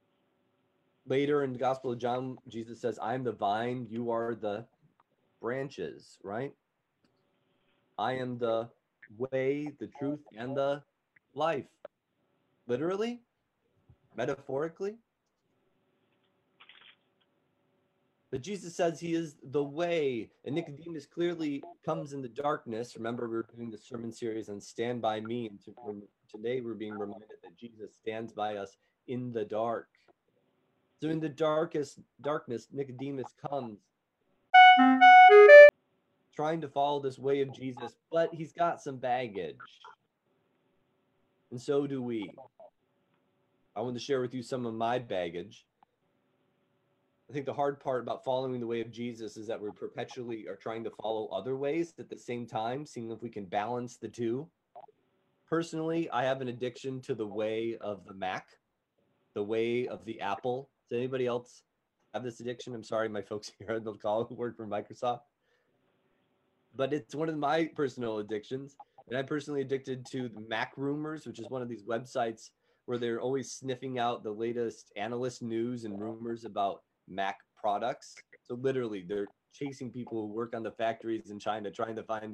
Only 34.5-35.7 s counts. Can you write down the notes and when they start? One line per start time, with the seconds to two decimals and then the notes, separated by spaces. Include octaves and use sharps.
34.54 F#5
34.78 C4
35.01 F#5
35.30 G#4
35.48 D5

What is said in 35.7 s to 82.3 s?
trying to follow this way of Jesus, but he's got some baggage. And so do we. I want to share with you some of my baggage. I think the hard part about following the way of Jesus is that we perpetually are trying to follow other ways at the same time, seeing if we can balance the two. Personally, I have an addiction to the way of the Mac, the way of the Apple. Does anybody else have this addiction. I'm sorry, my folks here on the call who work for Microsoft. But it's one of my personal addictions. And I'm personally addicted to the Mac Rumors, which is one of these websites where they're always sniffing out the latest analyst news and rumors about Mac products. So literally, they're chasing people who work on the factories in China, trying to find